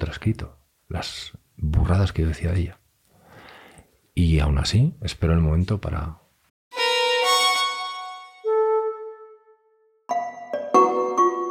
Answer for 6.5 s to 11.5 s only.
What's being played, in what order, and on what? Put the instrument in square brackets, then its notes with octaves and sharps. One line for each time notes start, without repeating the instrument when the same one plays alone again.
[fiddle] A#4 B4
F#5 C#6
[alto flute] A4
[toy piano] F5 B5
D5
E4 F#4 B4 F#5 A#5 C#6
F4 C#6